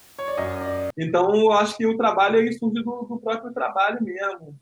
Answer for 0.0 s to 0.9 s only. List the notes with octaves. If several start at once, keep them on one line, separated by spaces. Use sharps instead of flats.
C#5
D5
F#2 D#5
D5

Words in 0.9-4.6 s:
Então eu acho que o trabalho ele surge do, do próprio trabalho mesmo.